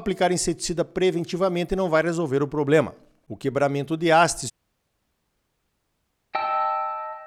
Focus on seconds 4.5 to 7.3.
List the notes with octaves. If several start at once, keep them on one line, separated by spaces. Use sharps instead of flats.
D#5 G5 A5 E6